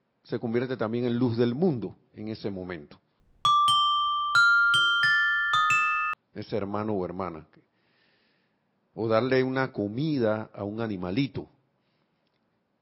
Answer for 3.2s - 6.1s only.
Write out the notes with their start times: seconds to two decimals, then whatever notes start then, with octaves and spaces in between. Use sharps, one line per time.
3.45 D6
3.68 G7
4.35 F6
4.74 G7
5.03 A6
5.53 D#6
5.70 E7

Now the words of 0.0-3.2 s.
se convierte también en luz del mundo en ese momento,